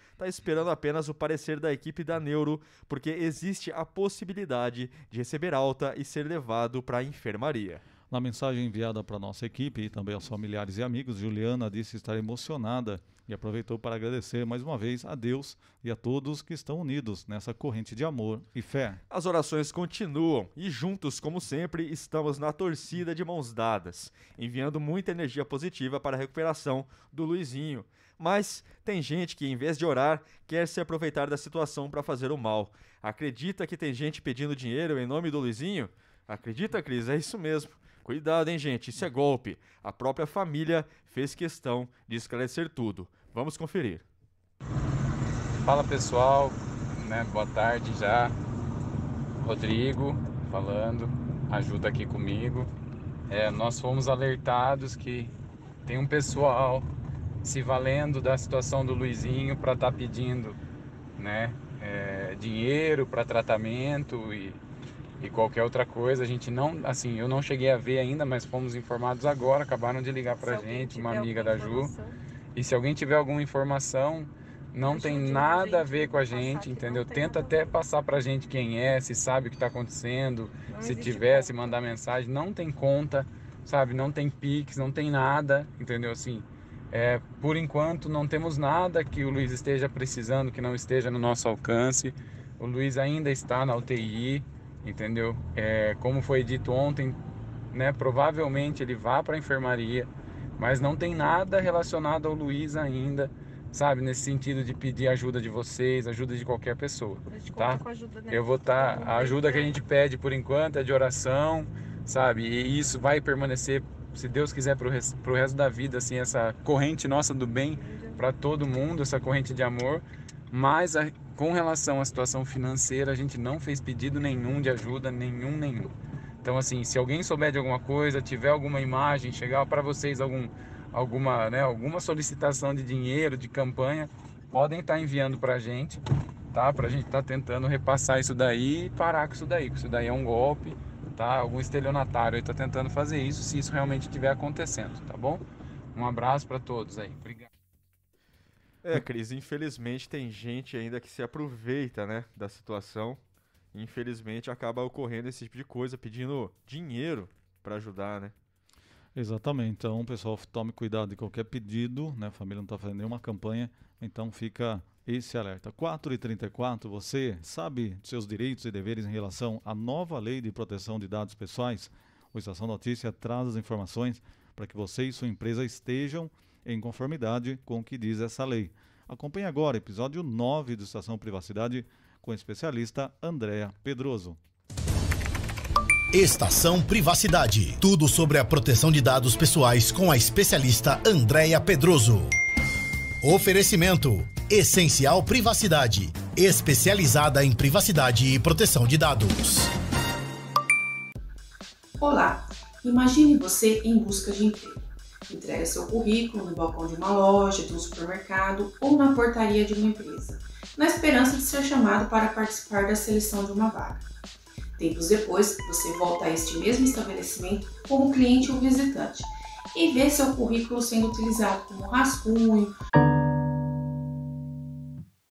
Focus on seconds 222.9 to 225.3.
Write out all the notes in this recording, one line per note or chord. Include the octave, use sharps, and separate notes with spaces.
D#2 D3 B3 D5 A#5 G#6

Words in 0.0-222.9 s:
Está esperando apenas o parecer da equipe da Neuro, porque existe a possibilidade de receber alta e ser levado para a enfermaria. Na mensagem enviada para nossa equipe e também aos familiares e amigos, Juliana disse estar emocionada e aproveitou para agradecer mais uma vez a Deus e a todos que estão unidos nessa corrente de amor e fé. As orações continuam e juntos, como sempre, estamos na torcida de mãos dadas, enviando muita energia positiva para a recuperação do Luizinho. Mas tem gente que, em vez de orar, quer se aproveitar da situação para fazer o mal. Acredita que tem gente pedindo dinheiro em nome do Luizinho? Acredita, Cris? É isso mesmo. Cuidado, hein, gente? Isso é golpe. A própria família fez questão de esclarecer tudo. Vamos conferir. Fala pessoal, né? Boa tarde já. Rodrigo falando, ajuda aqui comigo. É, nós fomos alertados que tem um pessoal se valendo da situação do Luizinho para estar tá pedindo, né? É, dinheiro para tratamento e e qualquer outra coisa. A gente não, assim, eu não cheguei a ver ainda, mas fomos informados agora, acabaram de ligar pra se gente, uma amiga da Ju. E se alguém tiver alguma informação, não a tem nada a ver com a gente, entendeu? Tenta até passar pra gente quem é, se sabe o que está acontecendo, não se tiver, se mandar mensagem, não tem conta, sabe? Não tem Pix, não tem nada, entendeu? Assim, é, por enquanto não temos nada que o Luiz esteja precisando, que não esteja no nosso alcance. O Luiz ainda está na UTI, entendeu? É, como foi dito ontem, né, provavelmente ele vá para a enfermaria, mas não tem nada relacionado ao Luiz ainda, sabe, nesse sentido de pedir ajuda de vocês, ajuda de qualquer pessoa, tá? Eu vou estar, tá, a ajuda que a gente pede por enquanto é de oração, sabe? E isso vai permanecer, se Deus quiser, para o resto da vida, assim, essa corrente nossa do bem para todo mundo, essa corrente de amor, mas a, com relação à situação financeira, a gente não fez pedido nenhum de ajuda, nenhum, nenhum. Então, assim, se alguém souber de alguma coisa, tiver alguma imagem, chegar para vocês algum, alguma, né, alguma solicitação de dinheiro, de campanha, podem estar tá enviando para a gente, tá? Para a gente estar tá tentando repassar isso daí e parar com isso daí, porque isso daí é um golpe, tá? Algum estelionatário está tentando fazer isso, se isso realmente estiver acontecendo, tá bom? Um abraço para todos aí. Obrigado. É, Cris, infelizmente tem gente ainda que se aproveita, né, da situação. Infelizmente acaba ocorrendo esse tipo de coisa, pedindo dinheiro para ajudar, né? Exatamente. Então, pessoal, tome cuidado de qualquer pedido, né? A família não está fazendo nenhuma campanha, então fica esse alerta. 4 e 34, você sabe de seus direitos e deveres em relação à nova lei de proteção de dados pessoais? O Estação Notícia traz as informações para que você e sua empresa estejam em conformidade com o que diz essa lei. Acompanhe agora episódio 9 do Estação Privacidade com a especialista Andréa Pedroso. Estação Privacidade. Tudo sobre a proteção de dados pessoais com a especialista Andréa Pedroso. Oferecimento: Essencial Privacidade. Especializada em privacidade e proteção de dados. Olá, Imagine você em busca de emprego. Entrega seu currículo no balcão de uma loja, de um supermercado ou na portaria de uma empresa, na esperança de ser chamado para participar da seleção de uma vaga. Tempos depois, você volta a este mesmo estabelecimento como cliente ou visitante e vê seu currículo sendo utilizado como rascunho,